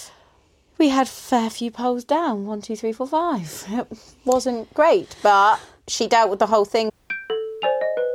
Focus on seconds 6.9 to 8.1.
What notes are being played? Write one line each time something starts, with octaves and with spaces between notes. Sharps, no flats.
G6 D7
A4
C5 D5 G#5 F7
D#5
B4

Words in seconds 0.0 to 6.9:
we had a fair few poles down. One two three four five. It wasn't great but she dealt with the whole thing.